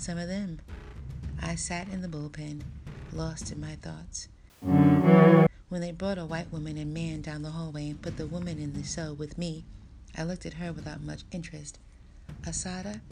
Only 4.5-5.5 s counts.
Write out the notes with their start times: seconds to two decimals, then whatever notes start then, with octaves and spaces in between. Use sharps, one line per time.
4.64 F#2 D3
5.03 E3 F#3